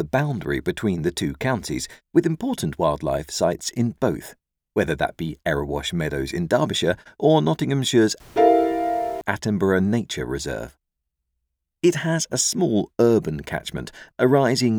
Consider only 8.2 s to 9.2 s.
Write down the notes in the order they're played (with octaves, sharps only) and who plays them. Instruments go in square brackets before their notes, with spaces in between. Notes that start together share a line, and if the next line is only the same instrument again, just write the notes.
[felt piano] E4 G4 A4 A#4 E5 F5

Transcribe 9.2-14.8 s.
Attenborough Nature Reserve. It has a small urban catchment arising